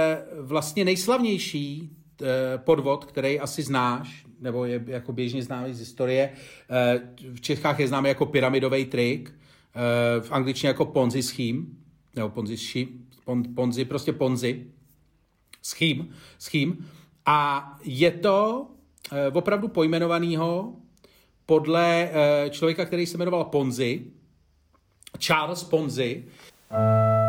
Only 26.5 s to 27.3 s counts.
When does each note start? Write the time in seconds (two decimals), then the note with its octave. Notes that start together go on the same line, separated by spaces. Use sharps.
26.72 A2 E5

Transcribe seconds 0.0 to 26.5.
vlastně nejslavnější podvod, který asi znáš, nebo je jako běžně známý z historie. V Čechách je známý jako pyramidový trik, v angličtině jako Ponzi scheme, nebo Ponzi scheme, Ponzi, prostě Ponzi, schým, schým. A je to eh, opravdu pojmenovanýho podle eh, člověka, který se jmenoval Ponzi, Charles Ponzi,